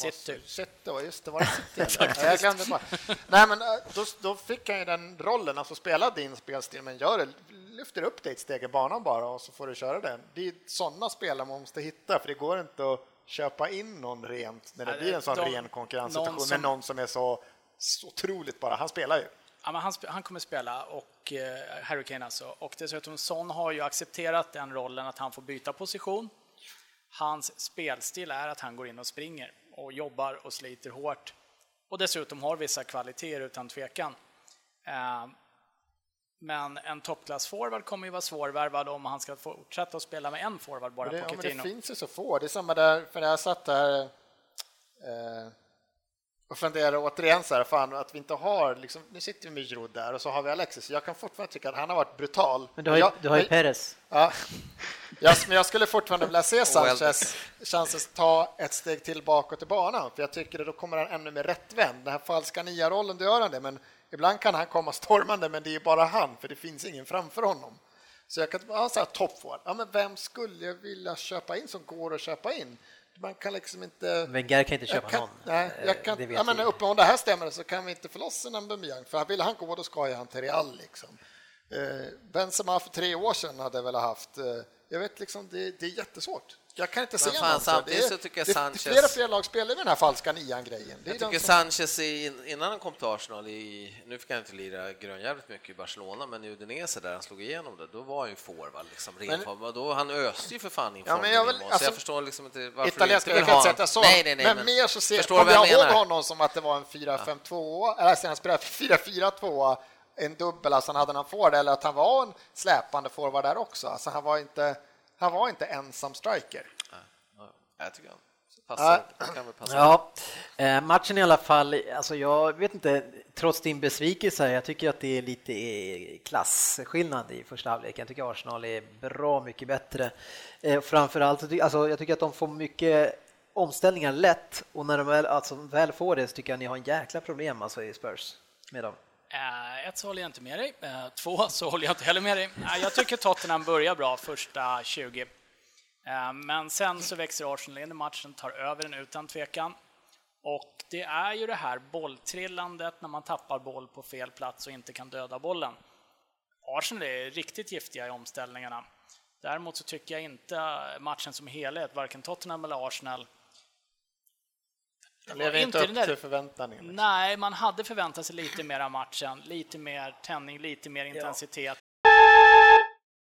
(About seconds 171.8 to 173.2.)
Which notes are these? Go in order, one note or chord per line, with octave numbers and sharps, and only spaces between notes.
A4 G#5 A5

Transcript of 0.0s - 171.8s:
City. Var, City, just det, var det City? ja, jag glömde bara. Nej, men äh, då, då, fick han ju den rollen, alltså spela din spelstil, men gör det, lyfter upp dig ett steg i banan bara och så får du köra den. Det är sådana spelare man måste hitta, för det går inte att köpa in någon rent när det blir en sån de, ren konkurrenssituation någon som, med någon som är så, så otroligt bara. Han spelar ju. Ja, han, han kommer spela, och eh, Harry Kane alltså. Och dessutom, Son har ju accepterat den rollen att han får byta position. Hans spelstil är att han går in och springer och jobbar och sliter hårt. Och dessutom har vissa kvaliteter utan tvekan. Eh, men en toppklassforward kommer ju vara svårvärvad om han ska fortsätta att spela med en forward bara, det. Ja, det finns ju så få. Det är samma där, för jag satt där eh, och funderar återigen så här, fan att vi inte har, liksom, nu sitter vi med Giroud där och så har vi Alexis. Jag kan fortfarande tycka att han har varit brutal. Men du har ju, jag, du har ju Perez. Ja, yes, men jag skulle fortfarande vilja se Sanchez chances ta ett steg tillbaka till banan, för jag tycker att då kommer han ännu mer rättvänd. Den här falska nia-rollen, då gör han det, men ibland kan han komma stormande, men det är bara han, för det finns ingen framför honom. Så jag kan ja, säga toppforward. Ja, men vem skulle jag vilja köpa in som går att köpa in? Man kan liksom inte... Wenger kan inte köpa kan, någon. Nej, jag kan, det ja, men uppe om det här stämmer så kan vi inte förlossa en Aubameyang, för vill han gå då ska jag han till Real liksom. Eh, Benzema för tre år sedan hade väl haft, eh, jag vet liksom, det, det är jättesvårt. Jag kan inte se fan, samtidigt så tycker jag det, Sanchez... Flera fler lag spelar med den här falska nian-grejen. Jag tycker som... Sanchez, innan han kom till Arsenal, i, nu fick han inte lira grönjävligt mycket i Barcelona, men i Udinese där han slog igenom det, då var han ju forward, liksom, men, då, han öste ju för fan in ja, men jag, vill, alltså, så jag förstår liksom inte varför Italienska, jag kan inte sätta så, nej, nej, nej, men, men mer så ser, kommer jag ihåg honom som att det var en 4-5-2, eller sen han spelade 4-4-2, en dubbel, alltså han hade en forward, eller att han var en släpande forward där också, alltså han var inte, han var inte ensam striker. Jag tycker han passar. kan väl passa. Ja, eh, matchen i alla fall, alltså jag vet inte, trots din besvikelse, jag tycker att det är lite eh, klasskillnad i första halvlek. Jag tycker Arsenal är bra mycket bättre. Eh, framförallt, alltså jag tycker att de får mycket omställningar lätt och när de väl, alltså, väl får det så tycker jag att ni har en jäkla problem alltså, i Spurs med dem. Eh, ett så håller jag inte med dig. Eh, två så håller jag inte heller med dig. Eh, jag tycker Tottenham börjar bra första 20. Eh, men sen så växer Arsenal in i matchen, tar över den utan tvekan. Och det är ju det här bolltrillandet när man tappar boll på fel plats och inte kan döda bollen. Arsenal är riktigt giftiga i omställningarna. Däremot så tycker jag inte matchen som helhet, varken Tottenham eller Arsenal, det lever inte upp till förväntningarna. Liksom. Nej, man hade förväntat sig lite mer av matchen, lite mer tändning, lite mer intensitet.